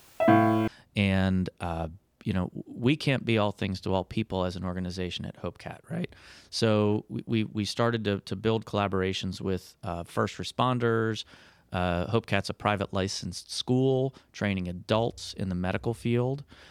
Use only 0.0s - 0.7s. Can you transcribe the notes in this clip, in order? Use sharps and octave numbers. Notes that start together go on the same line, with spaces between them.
E5
A2 F5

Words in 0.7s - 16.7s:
And uh, you know, we can't be all things to all people as an organization at HopeCat, right? So we, we, started to, to build collaborations with uh, first responders. Uh, HopeCat's a private licensed school training adults in the medical field.